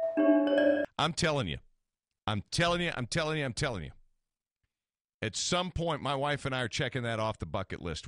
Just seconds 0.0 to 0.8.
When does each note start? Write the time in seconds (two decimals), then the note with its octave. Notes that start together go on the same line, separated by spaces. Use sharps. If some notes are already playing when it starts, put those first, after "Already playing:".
Already playing: E5
0.17 D4 G4 C#5
0.47 C#5
0.58 D5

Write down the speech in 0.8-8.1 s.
I'm telling you. I'm telling you, I'm telling you, I'm telling you. At some point, my wife and I are checking that off the bucket list.